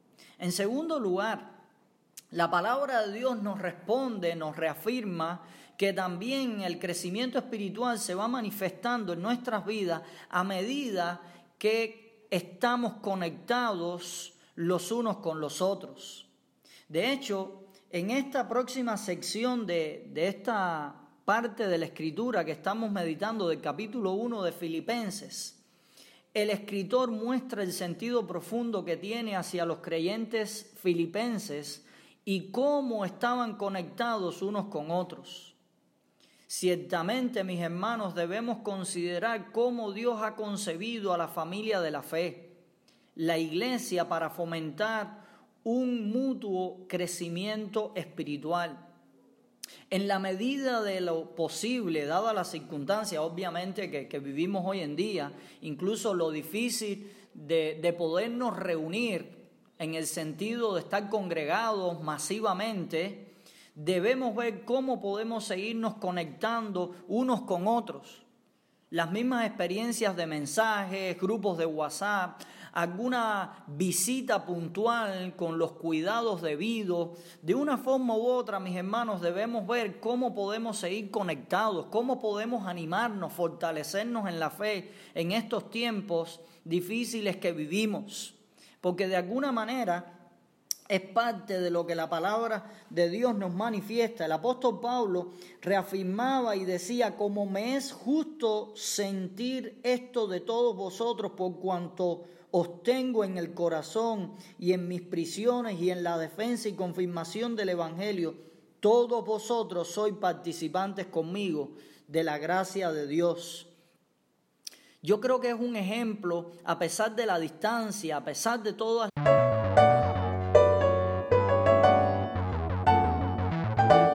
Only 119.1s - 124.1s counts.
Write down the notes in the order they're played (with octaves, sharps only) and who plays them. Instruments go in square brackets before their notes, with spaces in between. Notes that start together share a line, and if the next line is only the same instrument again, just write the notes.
[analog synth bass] D3
[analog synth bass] C#3 [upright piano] C#5 E5
[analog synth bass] B2
A2
G2
[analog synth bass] A2 [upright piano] D5 F#5
[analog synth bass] B2
F#2
F#2
[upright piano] B4 D5
C#5
[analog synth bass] G2 [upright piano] B4
[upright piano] C#5
C#5 E5
D5 F#5
[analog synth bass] F#2
E2
F#2
[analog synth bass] F#2 [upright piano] F#5 A5
[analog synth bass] E2
F#2
F#2
E3
A2
[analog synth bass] A2 [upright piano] G5
[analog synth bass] E3 [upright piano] D5 F#5